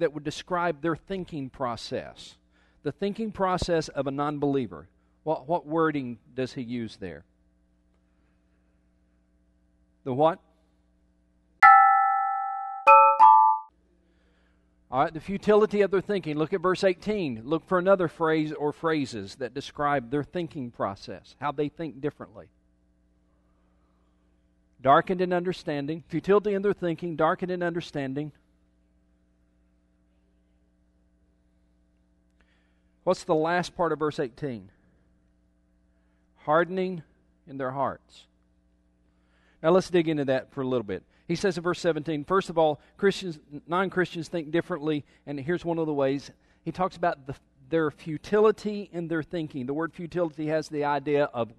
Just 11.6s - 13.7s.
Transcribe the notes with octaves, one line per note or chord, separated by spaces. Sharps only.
G5 G#5 E6 F6 A6 B6
C#5 A5 D6 E6 D#7
A5 B5 D6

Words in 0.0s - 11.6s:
that would describe their thinking process. The thinking process of a non believer. What, what wording does he use there? The what?